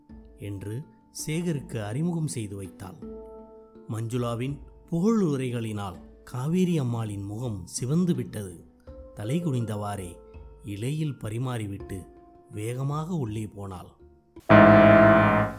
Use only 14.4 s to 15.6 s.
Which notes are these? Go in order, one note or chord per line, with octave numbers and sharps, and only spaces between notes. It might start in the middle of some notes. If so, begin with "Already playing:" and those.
A1 G#2 E4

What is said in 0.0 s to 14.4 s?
என்று சேகருக்கு அறிமுகம் செய்து வைத்தாள். மஞ்சுளாவின் புகழுரைகளினால் காவேரி அம்மாளின் முகம் சிவந்து விட்டது. தலை குனிந்தவாறே இலையில் பரிமாறிவிட்டு வேகமாக உள்ளே போனாள்.